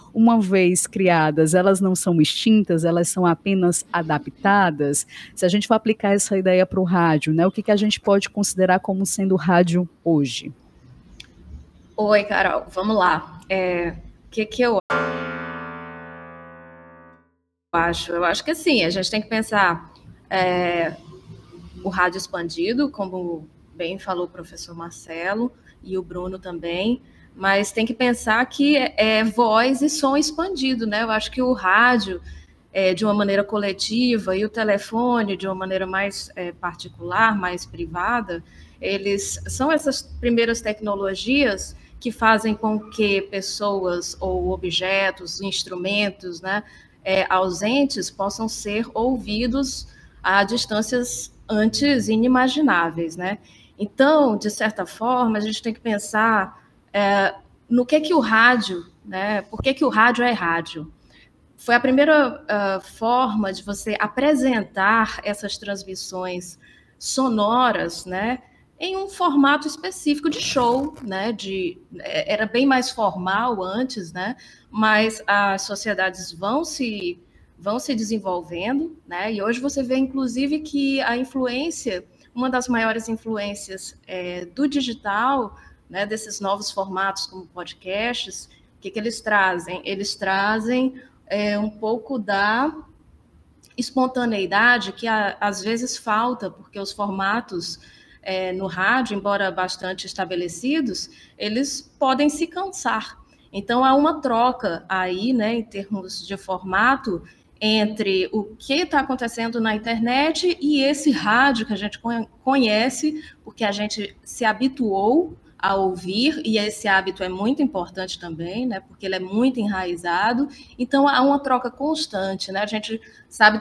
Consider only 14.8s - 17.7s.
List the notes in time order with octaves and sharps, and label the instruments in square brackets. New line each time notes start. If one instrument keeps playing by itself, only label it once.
[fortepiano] E2 C4 A4 D5 D6 F6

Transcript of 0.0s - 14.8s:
uma vez criadas, elas não são extintas, elas são apenas adaptadas. Se a gente for aplicar essa ideia para o rádio, né, o que, que a gente pode considerar como sendo rádio hoje? Oi, Carol, vamos lá. O é, que, que eu